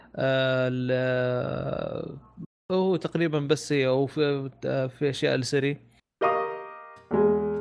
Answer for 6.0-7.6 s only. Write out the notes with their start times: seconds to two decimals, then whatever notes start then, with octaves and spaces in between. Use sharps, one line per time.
6.21 G4 A#4 D#5 F5 C#6 D#6
7.11 E2 G#3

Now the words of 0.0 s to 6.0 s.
آه، آه، هو تقريبا بس هي وفي آه، في أشياء ل Siri.